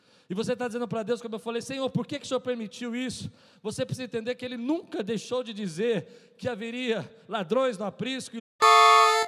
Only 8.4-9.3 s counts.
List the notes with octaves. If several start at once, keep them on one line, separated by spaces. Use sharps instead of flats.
A4 F5 C#6 D#6